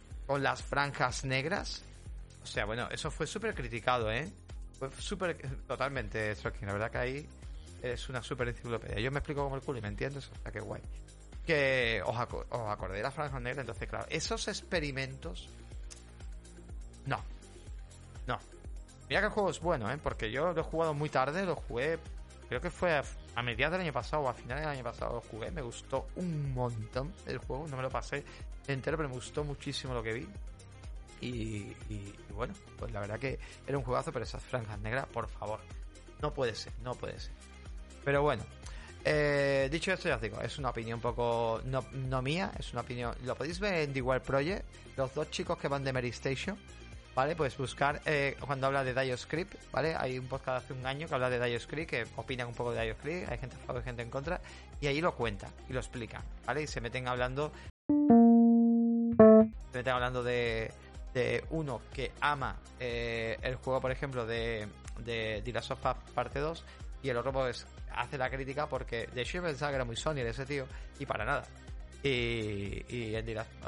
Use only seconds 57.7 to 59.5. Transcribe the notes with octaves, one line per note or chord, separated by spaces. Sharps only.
D4
A#3
A3